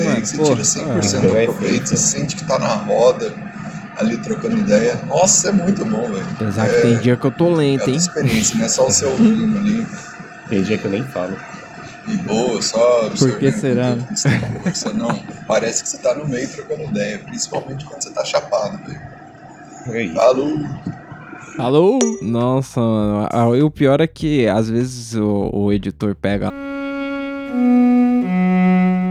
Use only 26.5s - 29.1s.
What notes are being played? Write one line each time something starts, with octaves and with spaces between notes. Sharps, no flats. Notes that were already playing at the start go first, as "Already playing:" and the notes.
Already playing: C#4
B3
F#3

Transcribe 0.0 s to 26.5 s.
velho. mano. Você Pô, tira 100% é, do proveito, você sente que tá na roda, ali trocando ideia. Nossa, é muito bom, velho. Apesar que É- tem dia que eu tô É lento, uma hein? experiência, não é só o seu ouvindo ali. Tem dia que eu nem falo. E boa, só Por que será? né? Você tá não. Parece que você tá no meio trocando ideia, principalmente quando você tá chapado, velho. Falou! Alô? Nossa, mano. E o pior é que às vezes o, o editor pega